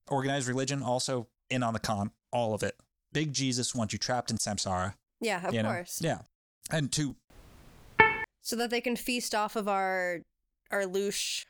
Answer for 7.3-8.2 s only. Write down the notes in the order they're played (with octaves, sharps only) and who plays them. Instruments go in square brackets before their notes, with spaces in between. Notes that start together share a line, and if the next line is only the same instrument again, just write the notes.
[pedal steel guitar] A4